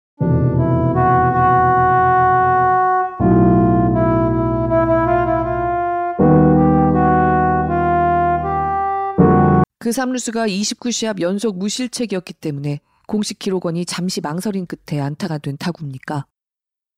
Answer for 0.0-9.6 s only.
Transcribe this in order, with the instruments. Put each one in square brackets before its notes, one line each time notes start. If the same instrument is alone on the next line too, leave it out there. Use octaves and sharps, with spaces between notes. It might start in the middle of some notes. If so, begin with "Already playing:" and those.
[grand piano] F1 E2 B2 [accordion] D4
[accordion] E4
F#4
F#4
[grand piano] B1 A2 F#3 [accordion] F4
[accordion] E4
E4
E4
E4
F4
E4
F4
[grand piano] D#2 D#3 G3 B3 [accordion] F#4
[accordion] G4
F#4
F4
G4
[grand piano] F2 D3 G3 A#3 [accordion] F#4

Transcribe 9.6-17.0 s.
그 삼루수가 29시합 연속 무실책이었기 때문에 공식 기록원이 잠시 망설인 끝에 안타가 된 타구입니까?